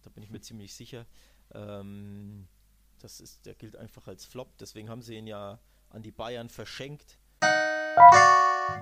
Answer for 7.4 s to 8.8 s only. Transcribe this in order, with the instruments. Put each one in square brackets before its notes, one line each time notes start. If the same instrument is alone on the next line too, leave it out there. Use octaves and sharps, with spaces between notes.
[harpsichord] D#4 F#5
[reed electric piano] F5 B5
[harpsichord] F#4 D5 F5 [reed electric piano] C#6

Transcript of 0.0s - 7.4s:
Da bin ich mir ziemlich sicher. Ähm, das ist, der gilt einfach als Flop. Deswegen haben sie ihn ja an die Bayern verschenkt,